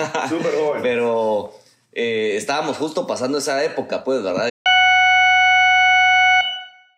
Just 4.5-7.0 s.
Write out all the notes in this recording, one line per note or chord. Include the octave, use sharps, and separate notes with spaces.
F#5 F#6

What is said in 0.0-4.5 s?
Súper jóvenes. Pero eh, estábamos justo pasando esa época, pues, ¿verdad?